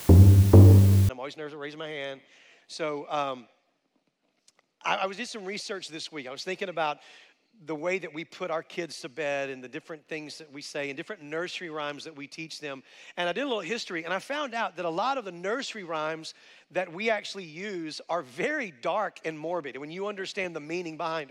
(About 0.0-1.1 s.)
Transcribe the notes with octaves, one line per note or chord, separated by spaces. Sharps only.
F2
G2
G2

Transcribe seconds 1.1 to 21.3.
I'm always nervous raising my hand. So um, I, I was did some research this week. I was thinking about the way that we put our kids to bed and the different things that we say and different nursery rhymes that we teach them. And I did a little history and I found out that a lot of the nursery rhymes that we actually use are very dark and morbid when you understand the meaning behind